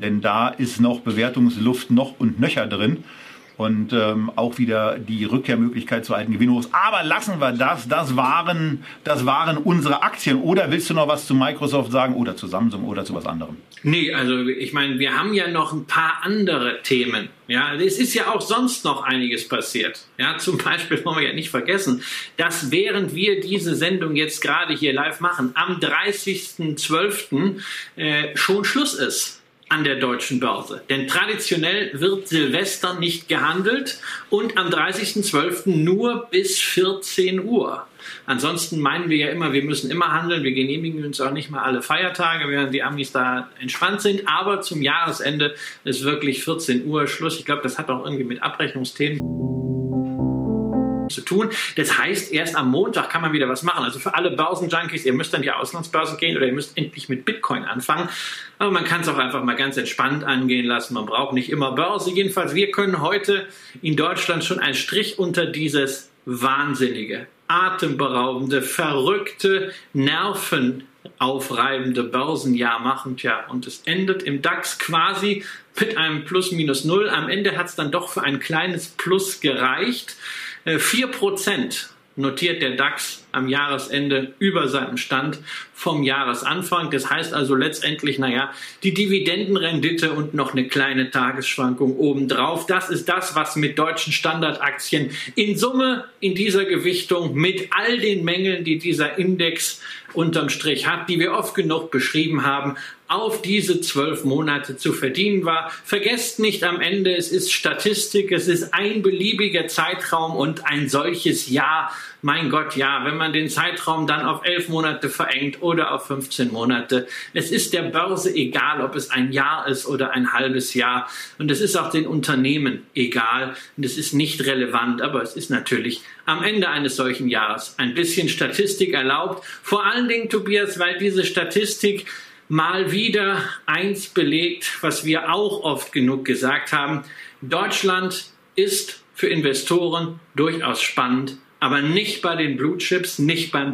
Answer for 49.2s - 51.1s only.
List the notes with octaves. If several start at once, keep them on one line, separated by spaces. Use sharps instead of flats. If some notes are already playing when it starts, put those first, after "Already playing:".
Already playing: E2 C3
C3
C3
C4
C2
A3
C4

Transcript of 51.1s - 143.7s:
zu tun. Das heißt, erst am Montag kann man wieder was machen. Also für alle Börsenjunkies, ihr müsst dann die Auslandsbörse gehen oder ihr müsst endlich mit Bitcoin anfangen. Aber man kann es auch einfach mal ganz entspannt angehen lassen. Man braucht nicht immer Börse. Jedenfalls, wir können heute in Deutschland schon einen Strich unter dieses wahnsinnige atemberaubende, verrückte, Nerven aufreibende Börsenjahr machen. Tja, und es endet im DAX quasi mit einem Plus minus Null. Am Ende hat es dann doch für ein kleines Plus gereicht. Äh, vier Prozent notiert der DAX am Jahresende über seinem Stand vom Jahresanfang. Das heißt also letztendlich, naja, die Dividendenrendite und noch eine kleine Tagesschwankung obendrauf. Das ist das, was mit deutschen Standardaktien in Summe in dieser Gewichtung mit all den Mängeln, die dieser Index unterm Strich hat, die wir oft genug beschrieben haben, auf diese zwölf Monate zu verdienen war. Vergesst nicht am Ende, es ist Statistik, es ist ein beliebiger Zeitraum und ein solches Jahr. Mein Gott, ja, wenn man den Zeitraum dann auf elf Monate verengt oder auf 15 Monate. Es ist der Börse egal, ob es ein Jahr ist oder ein halbes Jahr. Und es ist auch den Unternehmen egal. Und es ist nicht relevant, aber es ist natürlich am Ende eines solchen Jahres ein bisschen Statistik erlaubt. Vor allen Dingen, Tobias, weil diese Statistik mal wieder eins belegt, was wir auch oft genug gesagt haben. Deutschland ist für Investoren durchaus spannend, aber nicht bei den Blue Chips, nicht beim